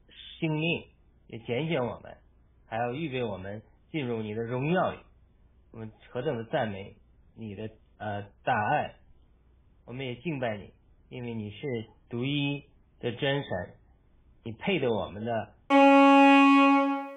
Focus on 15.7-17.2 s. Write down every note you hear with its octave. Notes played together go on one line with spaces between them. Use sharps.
C#4